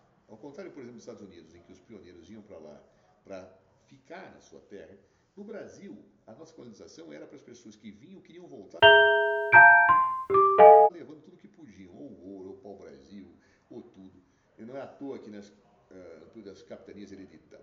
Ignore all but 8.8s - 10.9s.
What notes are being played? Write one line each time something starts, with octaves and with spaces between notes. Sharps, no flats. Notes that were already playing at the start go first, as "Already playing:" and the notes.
G#4 E5 A#5 G6 F7 G7
F5 A5 A#5 G6 D7
C6
G4 D6
A4 D#5 F5 G#5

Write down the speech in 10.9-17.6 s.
levando tudo que podiam, ou ouro, ou pau-brasil, ou tudo. E não é à toa que nas uh, das capitanias hereditárias,